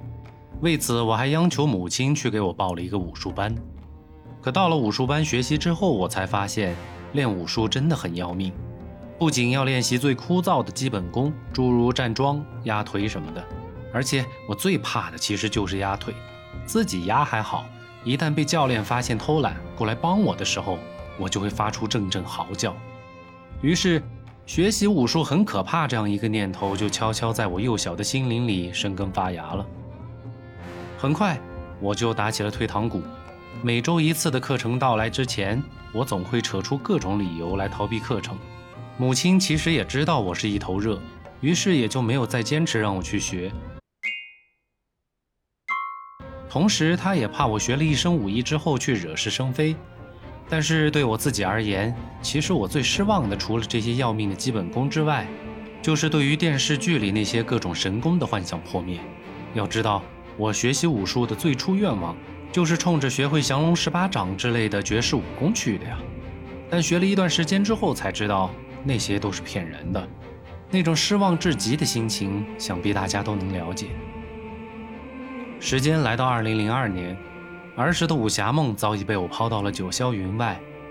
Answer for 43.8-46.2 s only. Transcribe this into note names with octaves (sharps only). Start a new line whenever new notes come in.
C7 C#7 D#7 F7
C6 C#6 E6 C7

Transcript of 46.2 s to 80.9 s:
同时，她也怕我学了一身武艺之后去惹是生非。但是对我自己而言，其实我最失望的，除了这些要命的基本功之外，就是对于电视剧里那些各种神功的幻想破灭。要知道，我学习武术的最初愿望，就是冲着学会降龙十八掌之类的绝世武功去的呀。但学了一段时间之后，才知道那些都是骗人的。那种失望至极的心情，想必大家都能了解。时间来到二零零二年，儿时的武侠梦早已被我抛到了九霄云外，